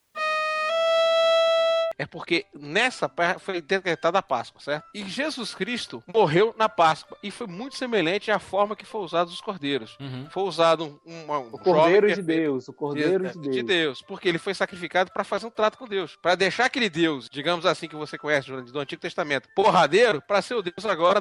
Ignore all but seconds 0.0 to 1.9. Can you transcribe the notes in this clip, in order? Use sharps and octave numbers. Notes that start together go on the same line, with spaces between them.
D#5
E5